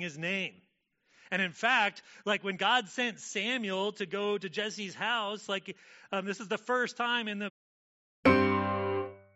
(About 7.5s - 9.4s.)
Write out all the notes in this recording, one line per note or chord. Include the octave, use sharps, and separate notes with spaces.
G2 C4 C6 C#7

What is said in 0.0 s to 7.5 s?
his name and in fact, like when God sent Samuel to go to Jesse's house, like um, this is the first time in the